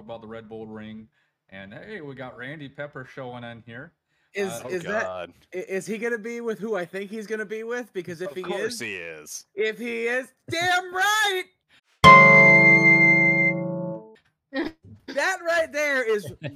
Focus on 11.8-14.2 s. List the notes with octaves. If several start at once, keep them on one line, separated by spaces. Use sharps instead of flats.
A2 D3 F3 G3 C6 C7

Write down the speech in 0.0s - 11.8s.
about the Red Bull Ring. And hey, we got Randy Pepper showing in here. Is Uh, Oh is that god. is he gonna be with who I think he's gonna be with? Because if he is. of he course is, he is. if he is, damn right.